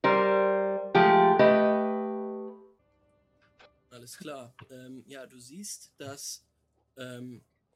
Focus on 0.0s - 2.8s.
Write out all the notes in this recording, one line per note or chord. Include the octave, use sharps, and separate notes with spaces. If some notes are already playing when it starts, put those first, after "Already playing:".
G3 A#4 C5
F3 G#3 A3 G4
A3 G4 B4 D#5